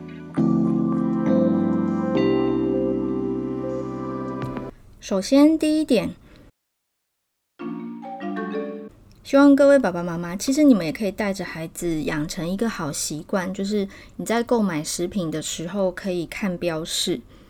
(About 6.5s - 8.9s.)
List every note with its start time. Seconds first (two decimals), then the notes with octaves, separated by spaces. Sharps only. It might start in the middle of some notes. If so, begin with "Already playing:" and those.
7.59 F3 A#3 C#4 D4 F4
7.80 A#3
8.02 C#5 G5 G#5
8.20 G3 D4 F4 F5
8.36 F#3 G#3 F#4 A4 C#6 G6
8.51 C#4 G#4 A4 D5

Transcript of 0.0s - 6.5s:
首先，第一点，